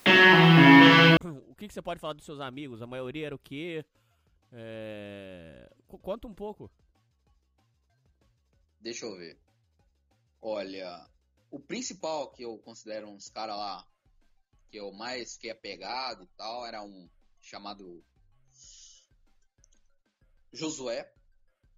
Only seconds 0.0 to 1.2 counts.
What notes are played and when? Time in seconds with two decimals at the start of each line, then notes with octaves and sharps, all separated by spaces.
0.07 F#3
0.33 E3
0.57 C#3
0.81 E3